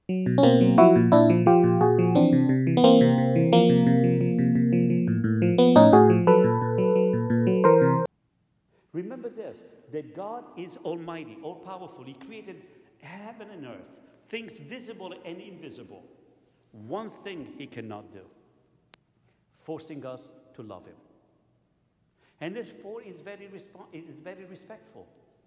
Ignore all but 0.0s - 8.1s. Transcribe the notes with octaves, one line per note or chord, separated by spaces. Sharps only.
F#3
B2
C#4
B2 A#3 C4
F#3
F3 E4 F#4
A#2
A#2 D4 E4
F3
F3 F4 G4
A#2
A#2 F#4 G#4
F3
E3 C4 D4
C3
C3
E3
B3
E3 A#3 C4
C3
C3
E3
F3 A#3
C3
C3
F3
F3
C3
C3
F3
F3
A2
A2
F3
F3 B3
A2 C#4 D#4
A2 F#4 G#4
F3
F#3 A4 B4
A#2
A#2
F#3
F#3
A#2
A#2
F#3
E3 A#4 C5
C3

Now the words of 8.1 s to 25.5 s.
Remember this that God is almighty, all powerful. He created heaven and earth, things visible and invisible. One thing He cannot do forcing us to love Him. And therefore, is very, resp- is very respectful.